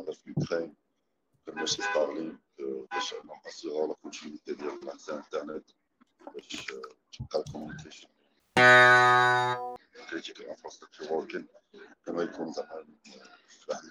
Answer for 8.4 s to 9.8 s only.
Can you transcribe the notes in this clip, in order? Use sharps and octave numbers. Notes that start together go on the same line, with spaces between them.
B2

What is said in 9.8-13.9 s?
critique infrastructure working, كما يكون زعما واحد